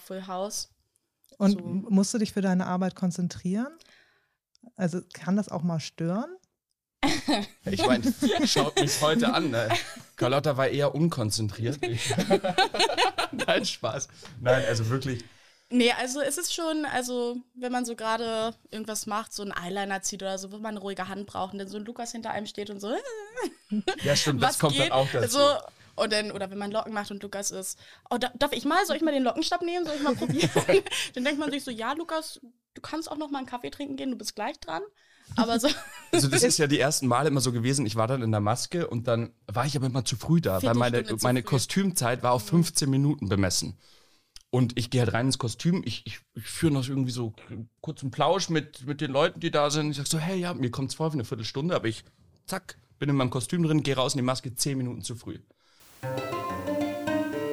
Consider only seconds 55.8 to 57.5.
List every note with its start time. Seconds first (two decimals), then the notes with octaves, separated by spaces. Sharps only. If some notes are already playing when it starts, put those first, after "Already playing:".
56.03 C3
56.17 E5
56.32 F4
56.49 F#2
56.67 D4
56.81 F4
57.07 D#4
57.33 D3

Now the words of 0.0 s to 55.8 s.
Full House. Und So. musst du dich für deine Arbeit konzentrieren? Also kann das auch mal stören? Ich meine, schaut mich heute an. Ne? Carlotta war eher unkonzentriert. Nein, Spaß. Nein, also wirklich. Nee, also es ist schon, also wenn man so gerade irgendwas macht, so einen Eyeliner zieht oder so, wo man eine ruhige Hand braucht und dann so ein Lukas hinter einem steht und so, Ja, stimmt, das kommt geht? dann auch dazu. So, und dann, oder wenn man Locken macht und Lukas ist, oh, da, darf ich mal, soll ich mal den Lockenstab nehmen, soll ich mal probieren? dann denkt man sich so, ja, Lukas, du kannst auch noch mal einen Kaffee trinken gehen, du bist gleich dran. Aber so, Also das ist ja die ersten Male immer so gewesen, ich war dann in der Maske und dann war ich aber immer zu früh da, weil meine, meine. Kostümzeit war auf 15 Minuten bemessen. Und ich gehe halt rein ins Kostüm, ich, ich, ich führe noch irgendwie so kurzen Plausch mit, mit den Leuten, die da sind. Ich sag so, hey, ja, mir kommt's vor für eine Viertelstunde, aber ich, zack, bin in meinem Kostüm drin, gehe raus in die Maske, 10 Minuten zu früh.